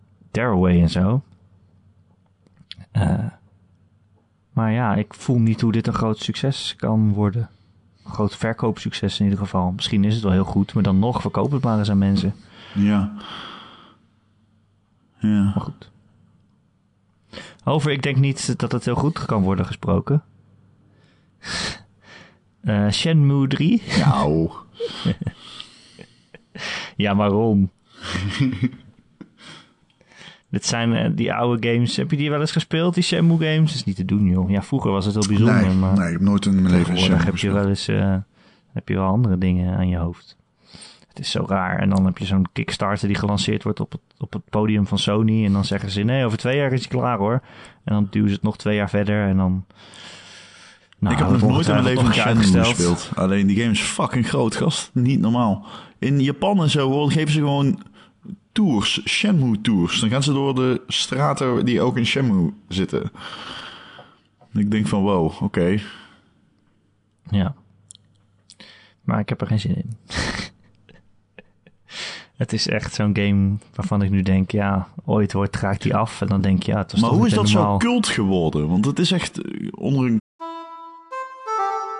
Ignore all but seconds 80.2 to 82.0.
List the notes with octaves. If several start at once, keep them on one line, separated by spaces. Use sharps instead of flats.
E4
C5
A4
G4
A4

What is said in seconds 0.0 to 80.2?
Tearaway en zo. Eh, maar ja, ik voel niet hoe dit een groot succes kan worden. Groot verkoopsucces in ieder geval. Misschien is het wel heel goed, maar dan nog verkoop het maar eens aan mensen. Ja. Ja. Maar goed. Over, ik denk niet dat het heel goed kan worden gesproken. Eh Shenmue 3. Nou. Ja, waarom? Dit zijn eh, die oude games. Heb je die wel eens gespeeld, die Shenmue games? Dat is niet te doen, joh. Ja, vroeger was het heel bijzonder, Nee, maar nee, ik heb nooit in mijn leven een Shenmue heb je wel eens eh, heb je wel andere dingen aan je hoofd. Het is zo raar. En dan heb je zo'n Kickstarter die gelanceerd wordt op het, op het podium van Sony. En dan zeggen ze, nee, over twee jaar is hij klaar hoor. En dan duwen ze het nog twee jaar verder. En dan... Nou, ik heb nog nooit in mijn leven een Shenmue gespeeld. Alleen die game is fucking groot, gast. Niet normaal. In Japan en zo hoor, geven ze gewoon tours, Shenmue tours. Dan gaan ze door de straten die ook in Shenmue zitten. En ik denk van wow, oké. Ja. Maar ik heb er geen zin in. het is echt zo'n game waarvan ik nu denk, ja, ooit wordt raakt die af. En dan denk je, ja, het was Maar hoe is dat zo cult geworden? Want het is echt eh, onder een...